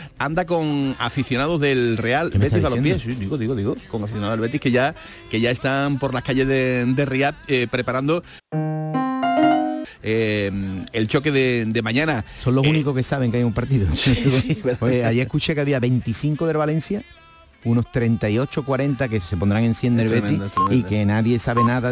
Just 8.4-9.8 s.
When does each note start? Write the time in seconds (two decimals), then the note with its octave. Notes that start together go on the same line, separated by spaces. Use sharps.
8.52 D#3
8.94 C4
9.23 F5
9.37 D#4
9.43 F5
9.51 F#5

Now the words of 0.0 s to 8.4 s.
anda con aficionados del Real Betis Balompié, sí, digo, digo, digo, con aficionados del Betis que ya, que ya están por las calles de, de Riad eh, preparando